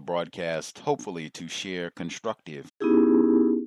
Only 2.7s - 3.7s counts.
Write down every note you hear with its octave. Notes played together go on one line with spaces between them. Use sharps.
B3 C#4 D#4 E4 G4 G#4